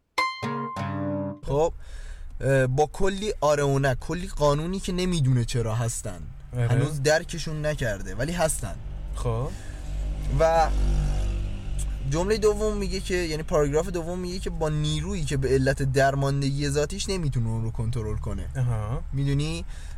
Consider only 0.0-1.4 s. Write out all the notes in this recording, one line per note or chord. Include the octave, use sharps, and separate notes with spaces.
C6
C#3 A#3
G2 C#3